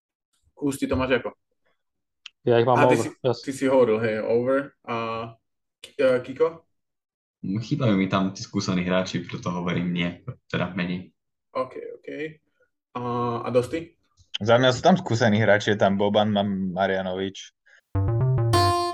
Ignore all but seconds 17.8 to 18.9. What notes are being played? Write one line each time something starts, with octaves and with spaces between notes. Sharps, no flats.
G2
A#2
C3
A#2
G2 F4